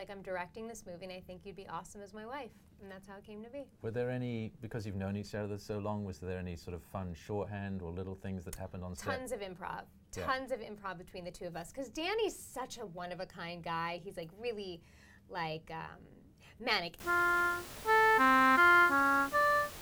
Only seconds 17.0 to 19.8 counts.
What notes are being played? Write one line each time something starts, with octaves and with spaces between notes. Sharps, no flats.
F4
A4
C4
F4
C#4
D5